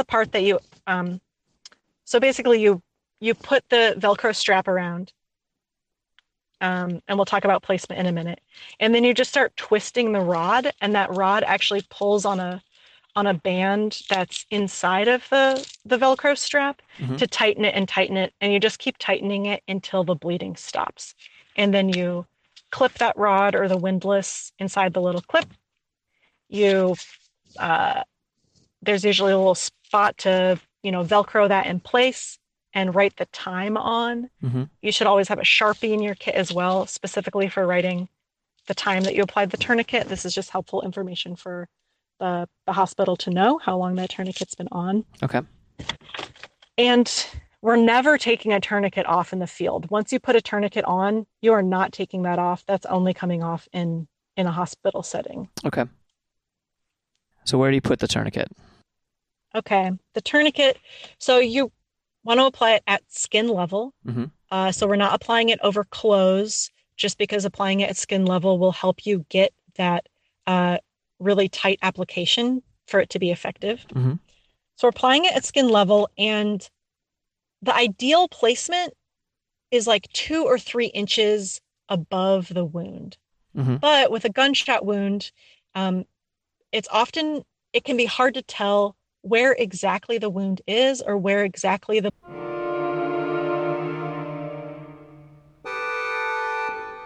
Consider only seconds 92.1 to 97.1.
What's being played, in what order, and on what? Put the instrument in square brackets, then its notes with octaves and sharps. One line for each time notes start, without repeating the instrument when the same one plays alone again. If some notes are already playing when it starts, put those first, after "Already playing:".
[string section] D3 D#3 [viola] F4
[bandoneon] G4 A4 B4 G5 A5 D#6